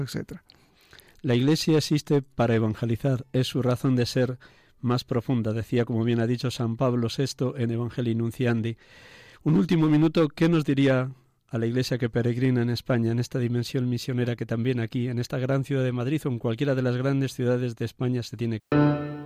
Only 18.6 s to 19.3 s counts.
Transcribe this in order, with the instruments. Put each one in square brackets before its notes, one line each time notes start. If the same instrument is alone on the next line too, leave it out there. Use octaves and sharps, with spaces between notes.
[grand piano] D3